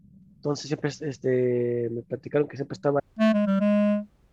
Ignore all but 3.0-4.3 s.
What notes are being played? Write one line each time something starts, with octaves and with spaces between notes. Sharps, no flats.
A3
G#3
G3
G#3